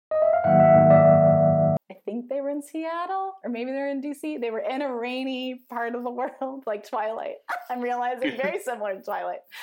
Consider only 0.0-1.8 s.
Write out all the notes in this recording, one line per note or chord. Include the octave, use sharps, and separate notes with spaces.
D#5
E5
F5
G#2 D#3 F#3 A#3 E5 F#5
E5 F#5
G#2 D#3 F#3 A#3
D5 E5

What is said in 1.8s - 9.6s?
I think they were in Seattle, or maybe they're in DC. They were in a rainy part of the world, like Twilight. I'm realizing very similar to Twilight.